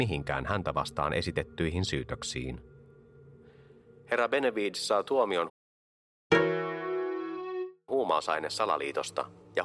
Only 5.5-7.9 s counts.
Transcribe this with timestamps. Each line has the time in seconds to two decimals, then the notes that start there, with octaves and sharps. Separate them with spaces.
6.32 E3 F#4 A#4 C#5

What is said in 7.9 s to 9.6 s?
huumausaine salaliitosta ja